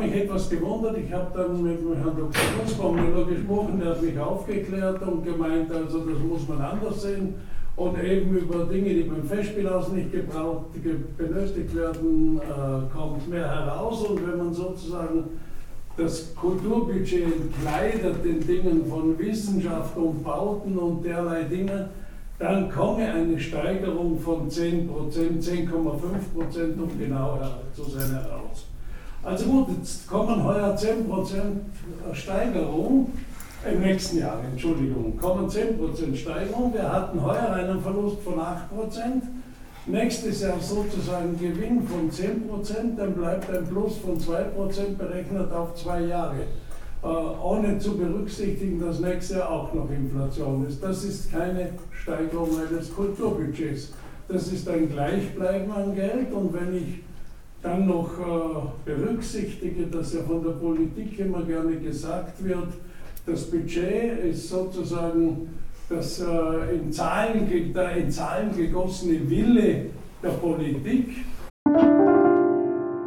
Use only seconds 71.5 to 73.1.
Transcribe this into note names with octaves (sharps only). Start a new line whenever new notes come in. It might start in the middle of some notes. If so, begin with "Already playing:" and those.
D4
E4
D4
G4
F4
G4
F4